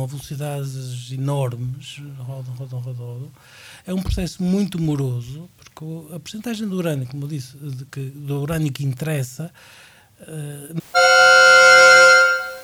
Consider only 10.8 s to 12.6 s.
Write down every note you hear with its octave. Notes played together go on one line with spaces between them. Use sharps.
C5 F#5 F6